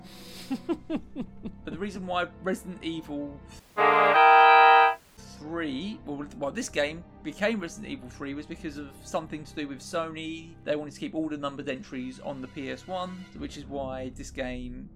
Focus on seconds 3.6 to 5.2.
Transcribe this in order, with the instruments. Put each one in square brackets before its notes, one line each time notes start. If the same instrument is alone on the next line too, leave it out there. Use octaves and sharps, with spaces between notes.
[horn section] D3 G#3 A#3
E4 A#4 D#5 G5